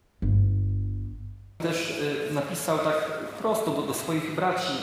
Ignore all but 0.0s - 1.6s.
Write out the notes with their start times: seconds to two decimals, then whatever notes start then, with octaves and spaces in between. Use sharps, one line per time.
0.22 G1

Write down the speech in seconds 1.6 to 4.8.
też napisał tak prosto do, do swoich braci,